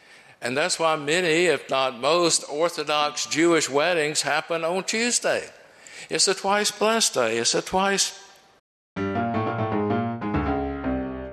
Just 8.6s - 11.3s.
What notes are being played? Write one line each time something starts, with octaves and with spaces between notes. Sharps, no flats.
G2 G3
A#2 A#3
A2 A3
A#2 A#3
A2 A3
G#2 G#3
A#2 A#3
G#2 G#3
D2 D3
C#2 C#3
C2 C3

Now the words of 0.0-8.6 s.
And that's why many, if not most, Orthodox Jewish weddings happen on Tuesday. It's a twice blessed day, it's a twice